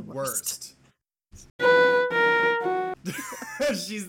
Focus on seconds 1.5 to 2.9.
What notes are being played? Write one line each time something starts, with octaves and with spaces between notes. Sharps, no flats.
B4
A#4
F#4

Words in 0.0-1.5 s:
the worst?